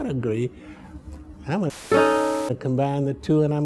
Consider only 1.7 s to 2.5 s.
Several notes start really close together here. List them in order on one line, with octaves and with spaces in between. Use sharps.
A4 C#4 D#4